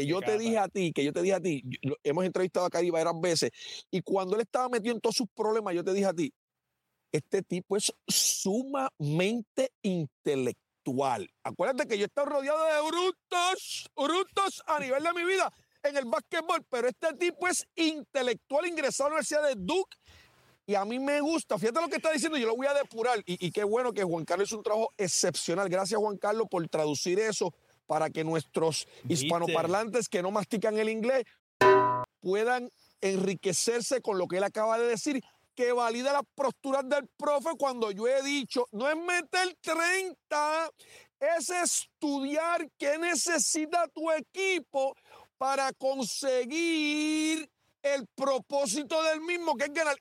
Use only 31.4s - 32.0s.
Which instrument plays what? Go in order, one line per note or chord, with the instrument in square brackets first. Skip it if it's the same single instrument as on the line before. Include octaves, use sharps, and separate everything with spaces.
[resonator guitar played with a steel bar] B2 G4